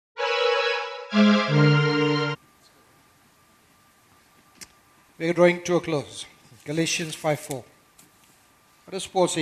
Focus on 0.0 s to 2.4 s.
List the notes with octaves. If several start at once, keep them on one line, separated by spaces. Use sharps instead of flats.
A#4 B4 C#5 G#5 B5 E6
G#3 C5 E5 D6 F6 G#6
D3 A#4 C6 F6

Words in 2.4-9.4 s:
We are drawing to a close. Galatians 5 4. What does Paul say?